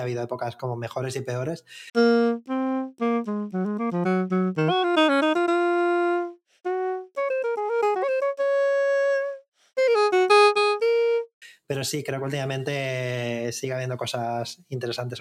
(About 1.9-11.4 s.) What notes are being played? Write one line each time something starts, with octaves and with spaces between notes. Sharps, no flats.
A#3
C4
A#3
G#3
F#3
G#3
A#3
F3
F#3
F#3
D#3
F#4
F4
D#4
C#4
D#4
F4
F4
F#4
C#5
C5
A#4
G#4
A#4
G#4
F#4
C#5
C5
C#5
C#5
C5
A#4
G#4
F#4
G#4
G#4
A#4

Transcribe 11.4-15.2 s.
pero sí, creo que últimamente sigue habiendo cosas interesantes.